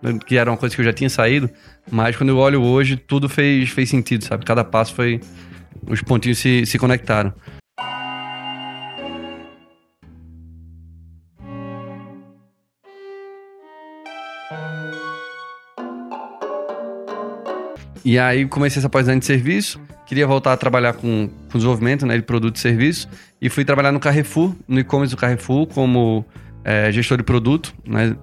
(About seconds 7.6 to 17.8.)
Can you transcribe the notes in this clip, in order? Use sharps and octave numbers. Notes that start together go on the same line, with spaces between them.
C3 C4 D#4 F#5 G#5 B5 D#6 F7
E2 C#4 C#5
E2
A#2 G3 C#4
G4
D#4
E5 G5
D#3 B4 F#5
C#6
B3 F4
F5 G#5 A5
D4 G#4 C#5
G3 A#3
D3 G#3 A#3
D#4 F#4 C#5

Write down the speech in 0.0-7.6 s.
que era uma coisa que eu já tinha saído, mas quando eu olho hoje, tudo fez, fez sentido, sabe? Cada passo foi. Os pontinhos se, se conectaram.